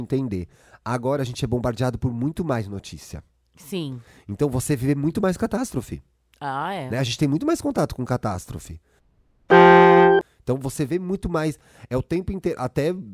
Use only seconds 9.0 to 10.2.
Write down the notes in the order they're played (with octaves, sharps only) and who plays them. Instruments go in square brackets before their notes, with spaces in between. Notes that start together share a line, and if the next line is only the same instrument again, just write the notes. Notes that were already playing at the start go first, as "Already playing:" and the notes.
[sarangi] F3 [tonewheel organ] G4 G5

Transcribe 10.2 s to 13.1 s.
Então você vê muito mais. É o tempo inteiro. Até